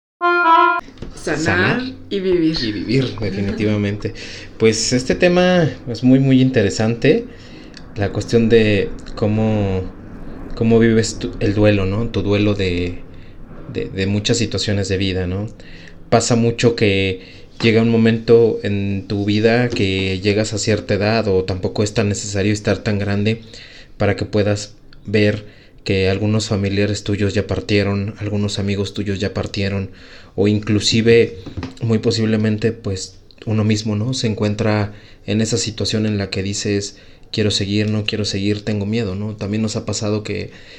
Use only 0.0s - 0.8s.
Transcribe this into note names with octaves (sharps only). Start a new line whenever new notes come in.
F4
E4
F4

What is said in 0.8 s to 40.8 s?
Sanar, y vivir. Y vivir, definitivamente. Pues este tema es muy, muy interesante la cuestión de cómo, cómo vives el duelo, ¿no? Tu duelo de, de, muchas situaciones de vida, ¿no? Pasa mucho que llega un momento en tu vida que llegas a cierta edad o tampoco es tan necesario estar tan grande para que puedas ver que algunos familiares tuyos ya partieron, algunos amigos tuyos ya partieron o inclusive muy posiblemente pues uno mismo, ¿no? Se encuentra en esa situación en la que dices quiero seguir, no quiero seguir, tengo miedo, ¿no? También nos ha pasado que,